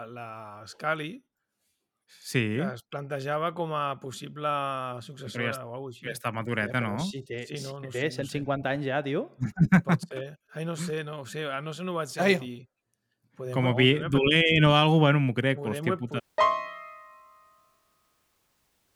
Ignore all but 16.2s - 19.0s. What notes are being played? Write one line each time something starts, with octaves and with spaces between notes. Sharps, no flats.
D#5 E5 C6 C#6